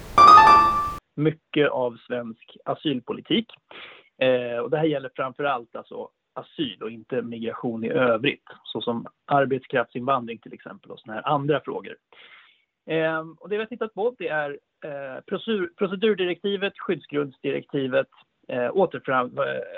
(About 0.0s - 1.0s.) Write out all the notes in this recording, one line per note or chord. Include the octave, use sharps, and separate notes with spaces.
D6
D#6
A5
D6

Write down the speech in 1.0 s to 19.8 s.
mycket av svensk asylpolitik. Eh, och det här gäller framför allt alltså asyl och inte migration i övrigt, såsom arbetskraftsinvandring till exempel och sådana här andra frågor. Ehm, och det vi har tittat på det är eh, procedurdirektivet, skyddsgrundsdirektivet, eh, återfram, eh,